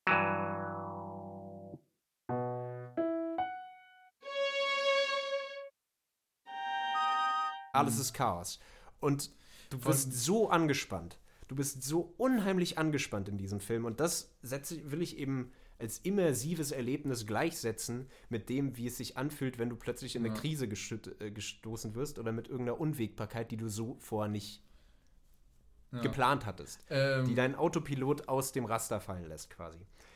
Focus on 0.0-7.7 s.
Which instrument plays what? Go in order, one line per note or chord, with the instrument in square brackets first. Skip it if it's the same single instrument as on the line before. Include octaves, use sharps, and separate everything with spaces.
[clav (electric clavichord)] G2 E3 F#3
[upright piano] B2
E4
F#5
[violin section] C#5
[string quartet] G5 A#5 G6
[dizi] D#6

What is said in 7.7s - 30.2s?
alles ist Chaos. Und du bist so angespannt. Du bist so unheimlich angespannt in diesem Film. Und das setze, will ich eben als immersives Erlebnis gleichsetzen mit dem, wie es sich anfühlt, wenn du plötzlich in eine Ja. Krise äh, gestoßen wirst oder mit irgendeiner Unwägbarkeit, die du so vorher nicht Ja. geplant hattest. Ähm, Die deinen Autopilot aus dem Raster fallen lässt, quasi.